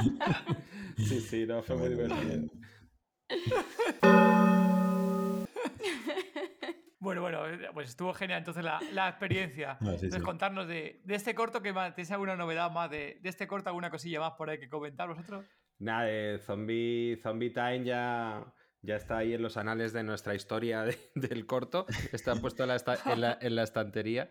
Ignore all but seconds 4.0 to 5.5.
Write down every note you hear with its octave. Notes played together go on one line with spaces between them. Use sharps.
F#3 A3 G4 C#5 D#6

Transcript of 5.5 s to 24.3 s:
Bueno, bueno, pues estuvo genial entonces la, la experiencia. No, sí, Entonces, sí. contarnos de, de este corto, que más, ¿tenéis alguna novedad más de, de este corto, alguna cosilla más por ahí que comentar vosotros? Nada, de Zombie, Zombie Time ya, ya está ahí en los anales de nuestra historia de- del corto. Está puesto en la, esta- en, la, en la estantería.